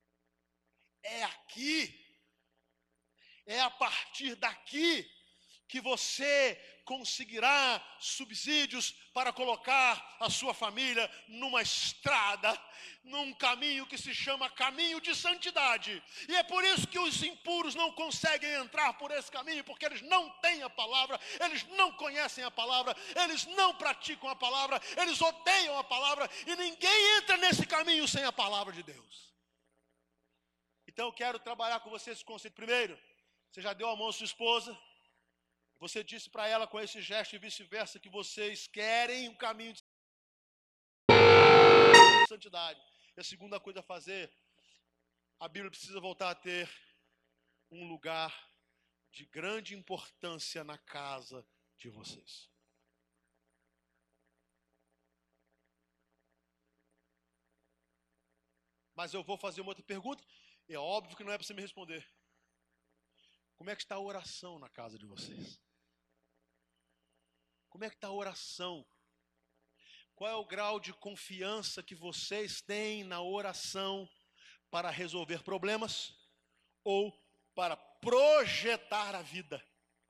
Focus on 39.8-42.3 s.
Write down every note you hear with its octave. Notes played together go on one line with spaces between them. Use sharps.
G#4 A#4
A#5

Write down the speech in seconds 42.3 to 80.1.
santidade. E a segunda coisa a fazer, a Bíblia precisa voltar a ter um lugar de grande importância na casa de vocês. Mas eu vou fazer uma outra pergunta, é óbvio que não é para você me responder. Como é que está a oração na casa de vocês? Como é que está a oração? Qual é o grau de confiança que vocês têm na oração para resolver problemas ou para projetar a vida?